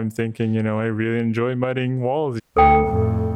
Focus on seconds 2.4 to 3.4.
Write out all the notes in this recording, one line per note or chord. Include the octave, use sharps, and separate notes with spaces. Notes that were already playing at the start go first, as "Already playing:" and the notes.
D2 A4 G5
F2 A2